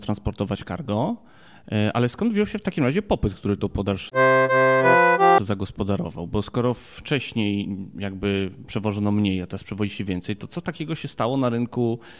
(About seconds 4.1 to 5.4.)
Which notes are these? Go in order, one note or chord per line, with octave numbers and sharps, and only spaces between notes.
C3 C5
C3 C5
F3 B4
F3 G4